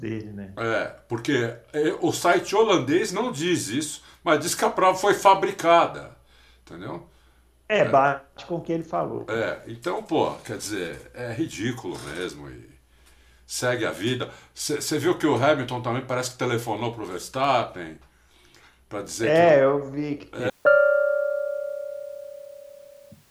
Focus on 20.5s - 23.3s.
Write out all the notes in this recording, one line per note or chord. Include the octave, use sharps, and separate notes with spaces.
C#5 D5 F6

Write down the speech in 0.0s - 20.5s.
dele, né? É, porque é, o site holandês não diz isso, mas diz que a prova foi fabricada. Entendeu? É, bate com o que ele falou. É, então, pô, quer dizer, é ridículo mesmo e segue a vida. Você viu que o Hamilton também parece que telefonou pro Verstappen para dizer é, que. É, eu vi que teve